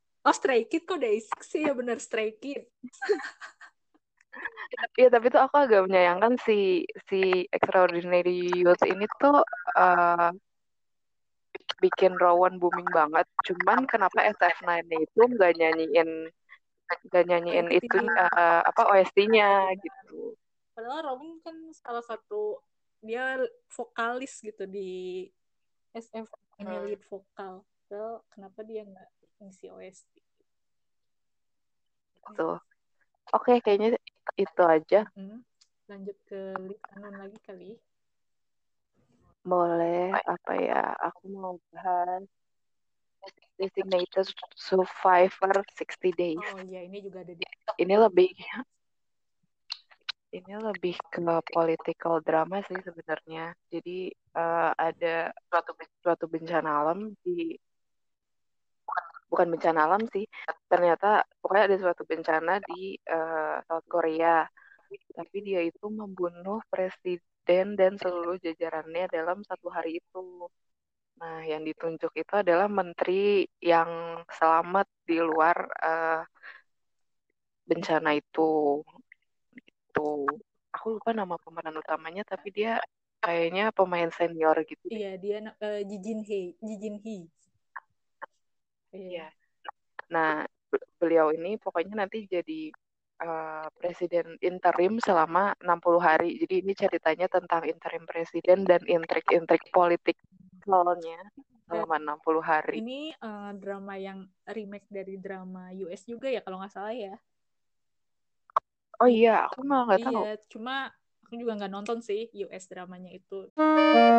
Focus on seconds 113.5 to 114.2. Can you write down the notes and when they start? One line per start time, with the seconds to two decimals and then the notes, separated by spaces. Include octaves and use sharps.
113.59 D#4
113.77 D5
113.94 A#3